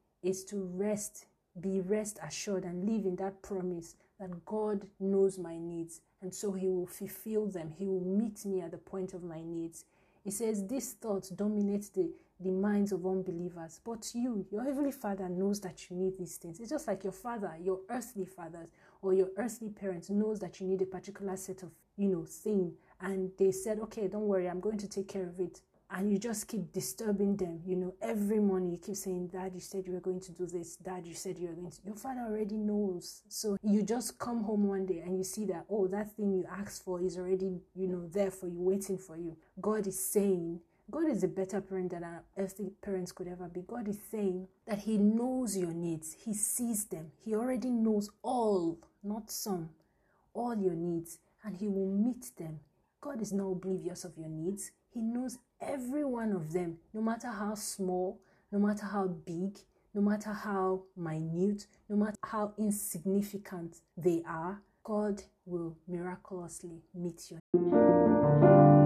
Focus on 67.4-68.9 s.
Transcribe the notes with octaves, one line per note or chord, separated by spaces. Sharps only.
F3
A#3 D4
F3
A#3 D4
D3
G3 D4 F4
D3